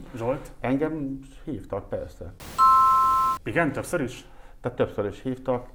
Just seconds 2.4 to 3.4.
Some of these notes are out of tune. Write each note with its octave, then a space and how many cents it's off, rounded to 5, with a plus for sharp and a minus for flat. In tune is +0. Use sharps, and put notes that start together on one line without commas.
C6 +0 E6 +0